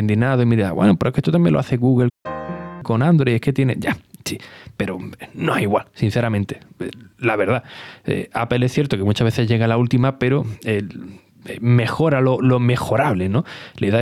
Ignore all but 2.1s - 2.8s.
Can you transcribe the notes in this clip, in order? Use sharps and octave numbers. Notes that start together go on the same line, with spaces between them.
D#2 C5 D#5
F3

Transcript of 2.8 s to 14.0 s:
con Android, es que tiene, ya, sí, pero no es igual, sinceramente. La verdad, Apple es cierto que muchas veces llega la última, pero eh, mejora lo, mejorable, ¿no? Le da